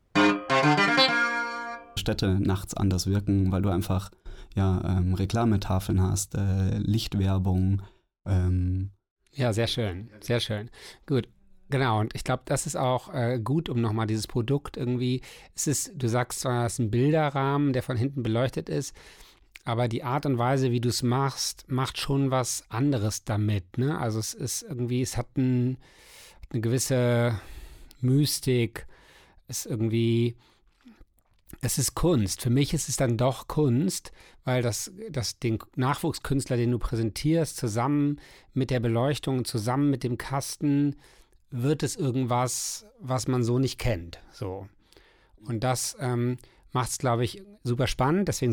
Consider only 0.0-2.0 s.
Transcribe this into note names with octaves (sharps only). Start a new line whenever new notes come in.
G2
C3
D3
G3
A#3
C4
A#3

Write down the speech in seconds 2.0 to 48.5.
Städte nachts anders wirken, weil du einfach ja, ähm, Reklametafeln hast, äh, Lichtwerbung. Ähm, Ja, sehr schön, sehr schön. Gut. Genau, und ich glaube, das ist auch äh, gut, um nochmal dieses Produkt irgendwie, es ist, du sagst zwar, es ist ein Bilderrahmen, der von hinten beleuchtet ist, aber die Art und Weise, wie du es machst, macht schon was anderes damit. Ne? Also es ist irgendwie, es hat ein, eine gewisse Mystik, es ist irgendwie, es ist Kunst. Für mich ist es dann doch Kunst, weil das, das den Nachwuchskünstler, den du präsentierst, zusammen mit der Beleuchtung, zusammen mit dem Kasten, wird es irgendwas, was man so nicht kennt. So. Und das ähm, macht es, glaube ich, super spannend. Deswegen